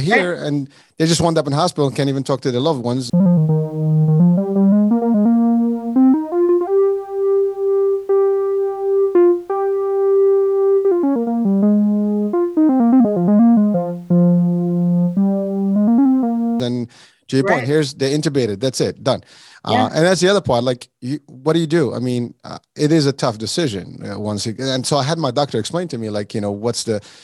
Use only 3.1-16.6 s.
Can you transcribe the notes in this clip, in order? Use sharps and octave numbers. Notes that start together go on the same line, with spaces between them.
F3
G3
F3
D#3
D#3
D#3
F3
G3
G3
G#3
A#3
A#3
G#3
A#3
C4
D#4
F4
F4
F4
G4
G4
F4
G4
G4
F4
C#4
A#3
A#3
G3
G#3
F4
D#4
C4
A#3
C4
A#3
G#3
F3
G#3
A#3
G#3
F3
F3
G3
G#3
A#3
C#4
C4
A#3